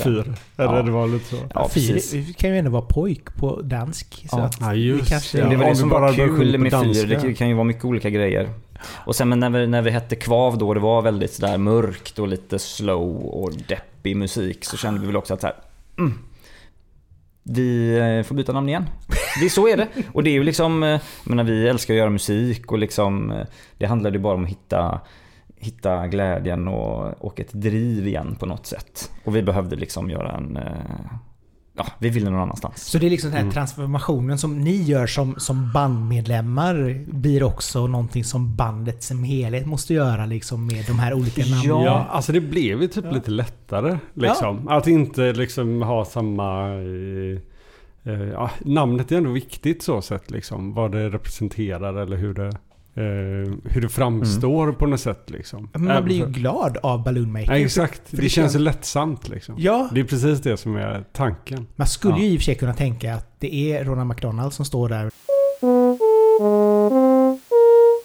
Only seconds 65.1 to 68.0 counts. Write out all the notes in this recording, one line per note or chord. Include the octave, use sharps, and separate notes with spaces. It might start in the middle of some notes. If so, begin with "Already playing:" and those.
C#5
B3
A4
G#3
C4
A#4